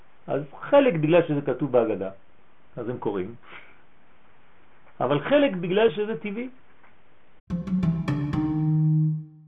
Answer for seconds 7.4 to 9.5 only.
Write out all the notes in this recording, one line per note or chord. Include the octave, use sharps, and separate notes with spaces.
F3
F#3
E3
D3
D#3